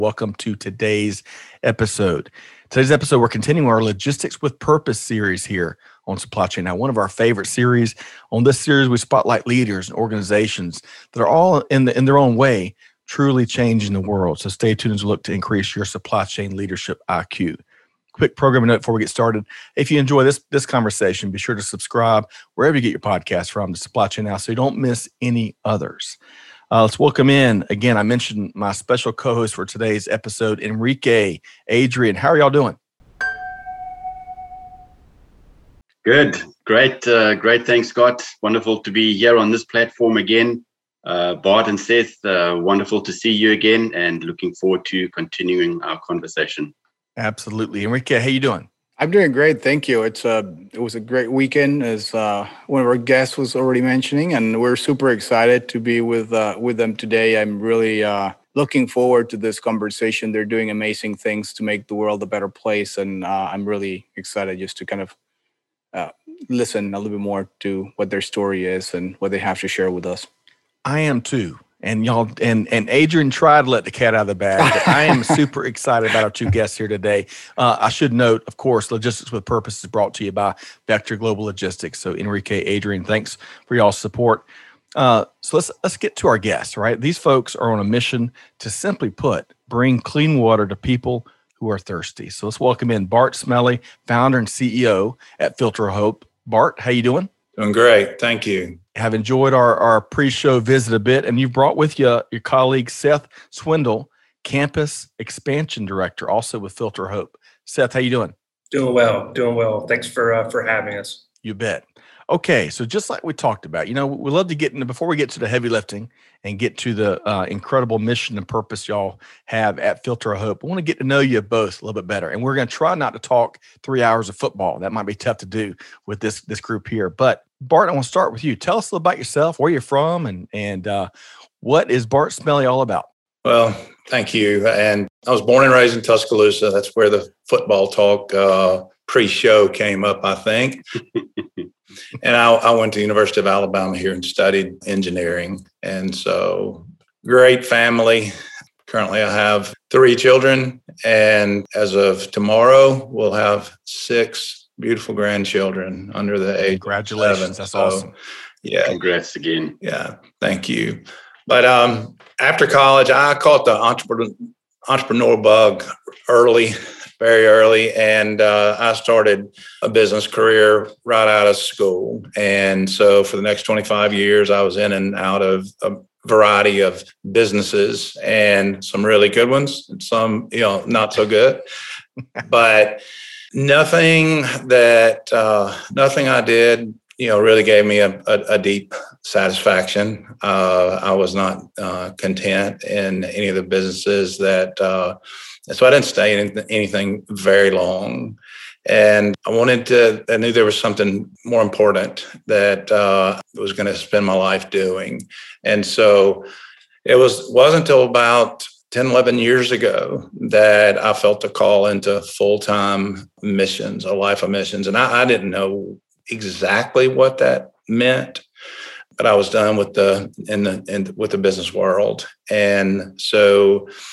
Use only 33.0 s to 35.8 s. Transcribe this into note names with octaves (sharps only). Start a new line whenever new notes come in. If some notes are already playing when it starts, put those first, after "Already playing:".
F#5 G6